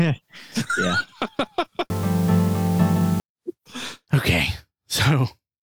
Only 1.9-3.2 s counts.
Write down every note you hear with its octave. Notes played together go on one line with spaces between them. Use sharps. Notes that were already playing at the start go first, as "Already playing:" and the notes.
Already playing: G2 F3 A3
G3
G2 F3 A3
G3
G2 E3 G3 A3
A3